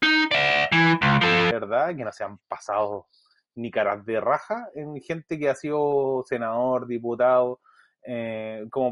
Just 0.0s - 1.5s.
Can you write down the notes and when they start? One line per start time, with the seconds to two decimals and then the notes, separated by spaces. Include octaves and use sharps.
0.03 D#4
0.31 D5 E5
0.72 E3
1.02 C#2
1.21 F3 A4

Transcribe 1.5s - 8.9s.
verdad que no se han pasado ni caras de raja en gente que ha sido senador, diputado, eh, como